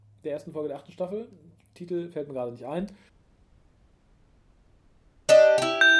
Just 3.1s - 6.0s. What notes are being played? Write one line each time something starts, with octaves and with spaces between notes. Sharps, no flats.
D4 G4 D#5
E4 G4
G6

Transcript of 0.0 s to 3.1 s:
der ersten Folge der achten Staffel, Titel fällt mir gerade nicht ein,